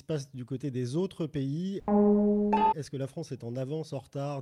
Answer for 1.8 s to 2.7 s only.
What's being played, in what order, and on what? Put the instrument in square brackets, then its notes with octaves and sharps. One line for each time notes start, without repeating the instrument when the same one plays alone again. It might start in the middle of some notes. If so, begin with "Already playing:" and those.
[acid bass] G#3
[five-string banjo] G#4 A5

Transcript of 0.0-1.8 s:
passe du côté des autres pays.